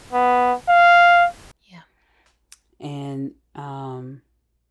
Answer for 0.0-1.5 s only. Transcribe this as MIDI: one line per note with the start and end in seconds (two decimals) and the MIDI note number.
0.13 0.54 59
0.69 1.27 77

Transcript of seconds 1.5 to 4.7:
Yeah. And um,